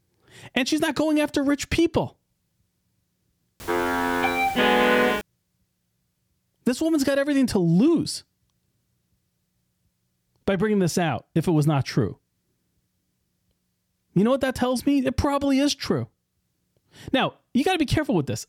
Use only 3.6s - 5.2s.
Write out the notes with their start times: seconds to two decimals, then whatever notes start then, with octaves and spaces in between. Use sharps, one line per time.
3.67 F2
4.24 G5
4.57 D3 F#3 G#3 B3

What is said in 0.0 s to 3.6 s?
And she's not going after rich people.